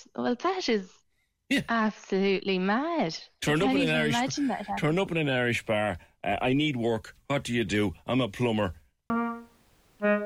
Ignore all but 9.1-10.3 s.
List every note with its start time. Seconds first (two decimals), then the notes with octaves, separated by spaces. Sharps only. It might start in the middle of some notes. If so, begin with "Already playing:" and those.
Already playing: A#3
10.03 G#3